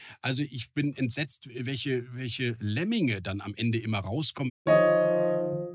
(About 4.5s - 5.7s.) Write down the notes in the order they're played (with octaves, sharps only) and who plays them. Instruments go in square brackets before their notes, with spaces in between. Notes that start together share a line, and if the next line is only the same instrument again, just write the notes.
[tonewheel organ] D#3 [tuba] F3 [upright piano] C#5 D#5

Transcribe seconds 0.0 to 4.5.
Also ich bin entsetzt, welche, welche Lemminge dann am Ende immer rauskommen.